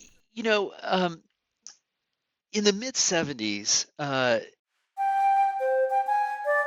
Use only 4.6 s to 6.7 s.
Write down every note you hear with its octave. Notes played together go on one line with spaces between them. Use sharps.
G5
C5
G5
G#5
D5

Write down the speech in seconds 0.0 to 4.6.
you know, um, in the mid '70s, uh,